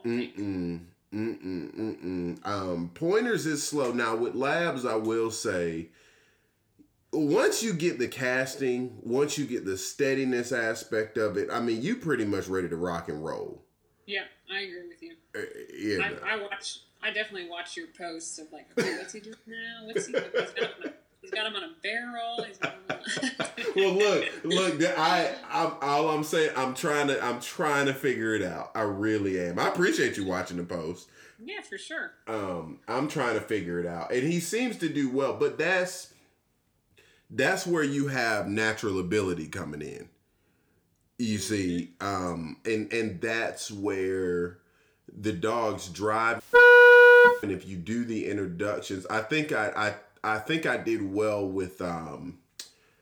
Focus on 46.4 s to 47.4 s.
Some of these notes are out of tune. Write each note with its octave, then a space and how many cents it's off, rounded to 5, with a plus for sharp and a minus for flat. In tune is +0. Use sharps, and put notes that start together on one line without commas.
B4 -30